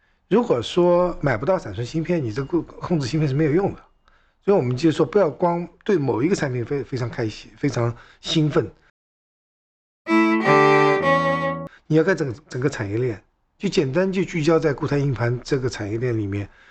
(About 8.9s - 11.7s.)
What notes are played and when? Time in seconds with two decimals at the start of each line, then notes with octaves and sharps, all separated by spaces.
10.07 A3 E4
10.43 D3 G4
11.00 E2 C#4